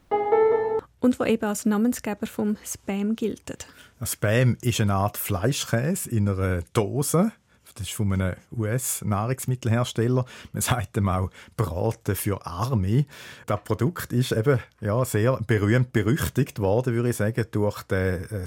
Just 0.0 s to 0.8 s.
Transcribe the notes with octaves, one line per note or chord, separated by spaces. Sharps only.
G#4
A4
A4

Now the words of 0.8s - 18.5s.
und wo eben als Namensgeber vom Spam gilt. Spam ist eine Art Fleischkäse in einer Dose das ist von einem US-Nahrungsmittelhersteller. Man sagt ihm auch Braten für Arme. Das Produkt ist eben ja, sehr berühmt berüchtigt worden, würde ich sagen, durch den äh,